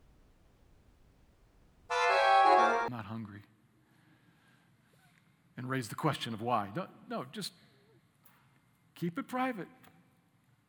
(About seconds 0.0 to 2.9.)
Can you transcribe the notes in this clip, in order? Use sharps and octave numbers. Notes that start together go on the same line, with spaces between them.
B4 F5 A5 C6 D6 E6
G4 C#5 E5 G5 G#5
E4 F#4 G#4 C#5 G#5
A#3 F4 C5 D6
A#4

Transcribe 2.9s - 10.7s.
not hungry. And raise the question of why. No, no, just keep it private.